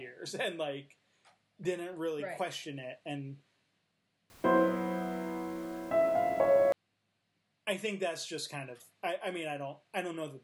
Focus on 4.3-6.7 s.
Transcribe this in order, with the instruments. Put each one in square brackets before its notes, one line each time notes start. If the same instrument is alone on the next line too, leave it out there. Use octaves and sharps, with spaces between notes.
[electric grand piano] F#3 B3 E4 [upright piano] C5
[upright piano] E5
F5
C#5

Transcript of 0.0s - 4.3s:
years and like didn't really Right. question it and